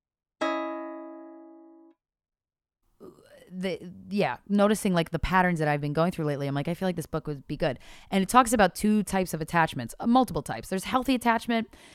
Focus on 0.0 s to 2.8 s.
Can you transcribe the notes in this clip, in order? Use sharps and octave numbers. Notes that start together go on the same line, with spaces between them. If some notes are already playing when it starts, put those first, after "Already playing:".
C#4 E4 D#5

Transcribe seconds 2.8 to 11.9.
the yeah, noticing like the patterns that I've been going through lately, I'm like, I feel like this book would be good. And it talks about two types of attachments, uh, multiple types. There's healthy attachment,